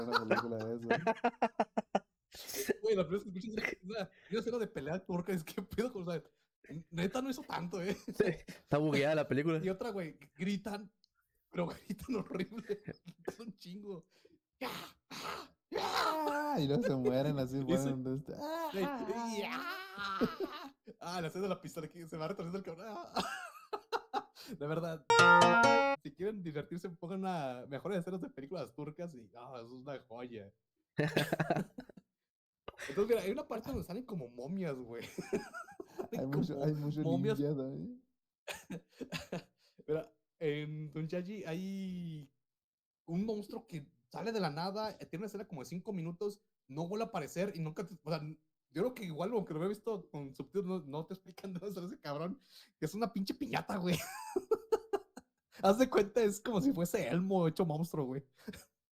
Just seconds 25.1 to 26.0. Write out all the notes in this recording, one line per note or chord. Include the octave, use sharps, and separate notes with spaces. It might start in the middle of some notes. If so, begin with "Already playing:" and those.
Already playing: A#4
F3
A#3
C#4